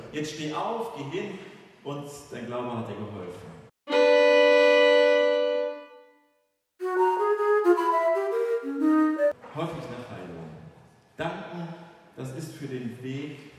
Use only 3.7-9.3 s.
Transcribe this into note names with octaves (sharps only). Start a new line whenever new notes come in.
D4 B4
F#4
A#5
G#4
G#4
F4
B5
E5
G4
A#4
C#4
D#4
D5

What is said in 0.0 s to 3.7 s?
Jetzt steh auf, geh hin und dein Glaube hat dir geholfen.